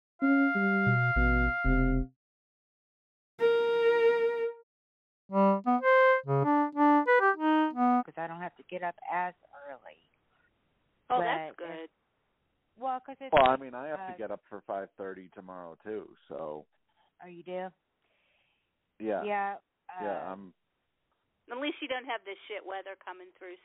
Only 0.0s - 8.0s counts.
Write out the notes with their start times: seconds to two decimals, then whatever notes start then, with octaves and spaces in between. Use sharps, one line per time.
0.22 C#4 F5
0.55 G3
0.86 B2
1.16 A1 B2
1.65 E1 C3
3.40 A#4
5.30 G3
5.67 B3
5.81 C5
6.26 C#3
6.44 D4
6.75 D4
7.08 B4
7.21 G4
7.37 D#4
7.73 B3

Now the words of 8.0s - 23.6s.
'cause I don't have to get up as early. Oh, But that's if- good. Well, 'cause it's Well, I mean, I have uh, to get up for five thirty tomorrow too. So Oh, you do? yeah, Yeah. Uh, yeah. I'm. At least you don't have this shit weather coming through,